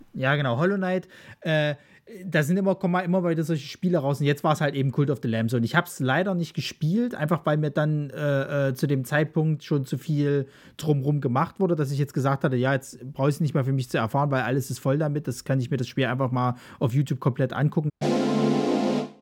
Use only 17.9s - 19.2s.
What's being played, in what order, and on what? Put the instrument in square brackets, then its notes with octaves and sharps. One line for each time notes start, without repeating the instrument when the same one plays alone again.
[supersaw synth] D3 G#3 A3 B3 C4 F4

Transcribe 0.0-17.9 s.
Ja, genau, Hollow Knight. Äh, da sind immer, kommen immer wieder solche Spiele raus. Und jetzt war es halt eben Cult of the Lamb. So. Und ich habe es leider nicht gespielt, einfach weil mir dann äh, äh, zu dem Zeitpunkt schon zu viel drumrum gemacht wurde, dass ich jetzt gesagt hatte, ja, jetzt brauche ich es nicht mehr für mich zu erfahren, weil alles ist voll damit. Das kann ich mir das Spiel einfach mal auf YouTube komplett angucken.